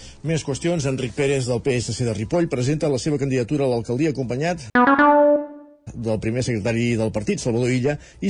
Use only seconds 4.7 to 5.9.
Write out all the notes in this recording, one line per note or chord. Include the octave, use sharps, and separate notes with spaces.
B3
C#4
D4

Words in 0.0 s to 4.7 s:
Més qüestions. Enric Pérez del PSC de Ripoll presenta la seva candidatura a l'alcaldia acompanyat